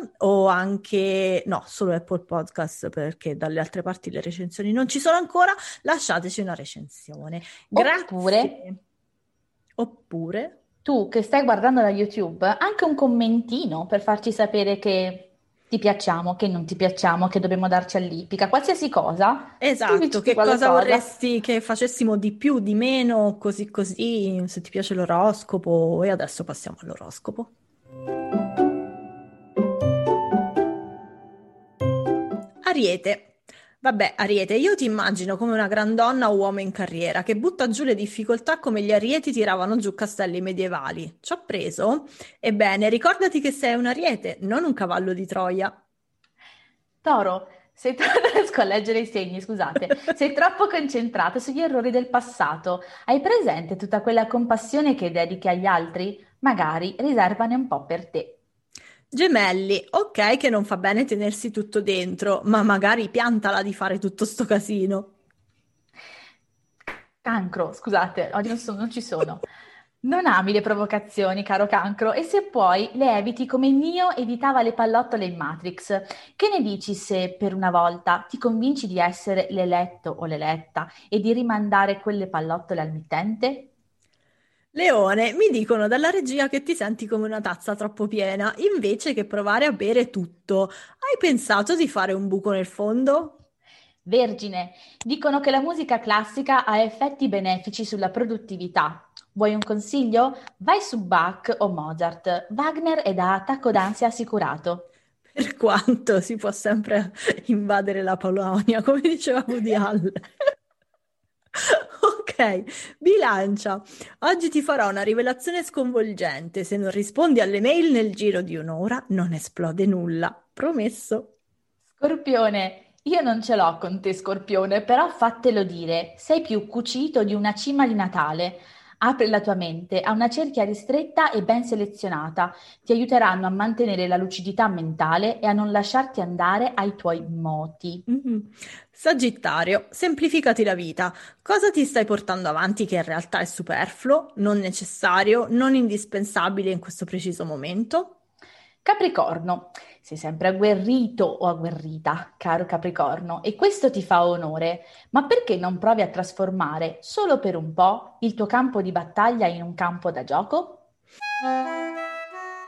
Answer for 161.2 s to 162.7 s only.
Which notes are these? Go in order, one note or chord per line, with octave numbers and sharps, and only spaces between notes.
G#5
C4
E4
E5
F#4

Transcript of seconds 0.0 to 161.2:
o anche no, solo Apple Podcasts perché dalle altre parti le recensioni non ci sono ancora, lasciateci una recensione. Grazie. Oppure, oppure tu che stai guardando da YouTube, anche un commentino per farci sapere che ti piacciamo, che non ti piacciamo, che dobbiamo darci all'ippica, qualsiasi cosa. Esatto, che cosa vorresti che facessimo di più, di meno, così così, se ti piace l'oroscopo. E adesso passiamo all'oroscopo. Ariete. Vabbè, Ariete, io ti immagino come una grandonna o uomo in carriera che butta giù le difficoltà come gli arieti tiravano giù castelli medievali. Ci ho preso? Ebbene, ricordati che sei un ariete, non un cavallo di Troia. Toro, sei troppo... riesco a leggere i segni, scusate. Sei troppo concentrato sugli errori del passato. Hai presente tutta quella compassione che dedichi agli altri? Magari riservane un po' per te. Gemelli, ok che non fa bene tenersi tutto dentro, ma magari piantala di fare tutto sto casino. Cancro, scusate, oggi non, sono, non ci sono. Non ami le provocazioni, caro cancro, e se puoi le eviti come Neo evitava le pallottole in Matrix. Che ne dici se per una volta ti convinci di essere l'eletto o l'eletta e di rimandare quelle pallottole al mittente? Leone, mi dicono dalla regia che ti senti come una tazza troppo piena, invece che provare a bere tutto. Hai pensato di fare un buco nel fondo? Vergine, dicono che la musica classica ha effetti benefici sulla produttività. Vuoi un consiglio? Vai su Bach o Mozart. Wagner è da attacco d'ansia assicurato. Per quanto si può sempre invadere la Polonia, come diceva Woody Allen. Ok, bilancia. Oggi ti farò una rivelazione sconvolgente. Se non rispondi alle mail nel giro di un'ora, non esplode nulla. Promesso. Scorpione, io non ce l'ho con te, Scorpione, però fatelo dire, sei più cucito di una cima di Natale. Apri la tua mente a una cerchia ristretta e ben selezionata. Ti aiuteranno a mantenere la lucidità mentale e a non lasciarti andare ai tuoi moti. Mm-hmm. Sagittario, semplificati la vita. Cosa ti stai portando avanti che in realtà è superfluo, non necessario, non indispensabile in questo preciso momento? Capricorno, sei sempre agguerrito o agguerrita, caro Capricorno, e questo ti fa onore, ma perché non provi a trasformare solo per un po' il tuo campo di battaglia in un campo da gioco?